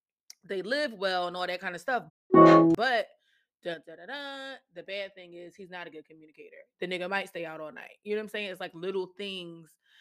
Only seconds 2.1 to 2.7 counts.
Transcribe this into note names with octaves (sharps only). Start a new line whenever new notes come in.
C#3 E3 G#3 C4 F#4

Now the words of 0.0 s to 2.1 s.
they live well and all that kind of stuff.